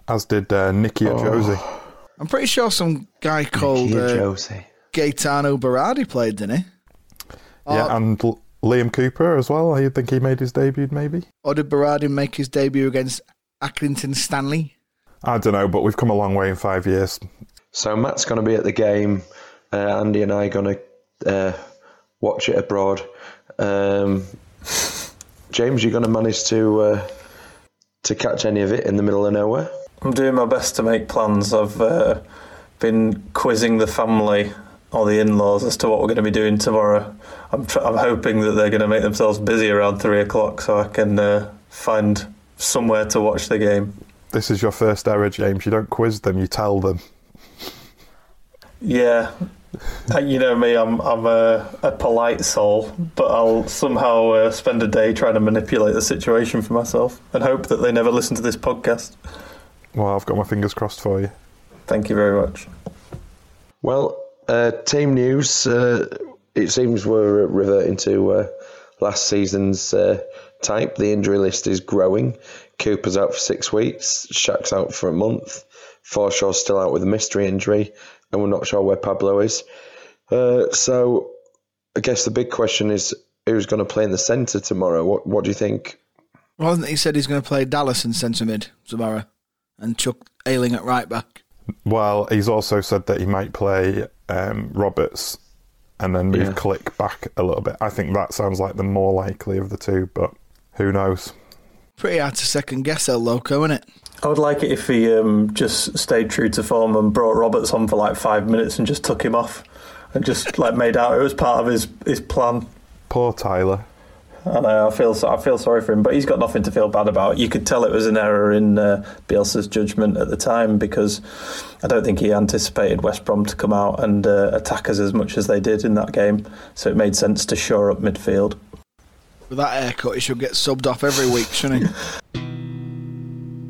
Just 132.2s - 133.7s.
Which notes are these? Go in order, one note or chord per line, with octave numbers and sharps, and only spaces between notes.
B2 D#3 E3